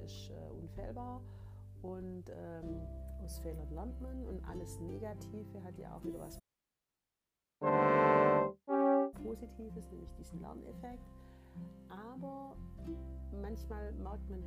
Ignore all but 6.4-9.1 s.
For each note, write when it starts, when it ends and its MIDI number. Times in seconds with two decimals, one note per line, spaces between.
7.63 8.45 39
7.63 8.45 50
7.63 8.45 55
7.63 8.45 57
7.63 8.45 59
7.63 8.45 72
8.69 9.02 61
8.69 9.02 67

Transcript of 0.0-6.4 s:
ist äh, unfehlbar und ähm, aus Fehlern lernt man und alles Negative hat ja auch wieder was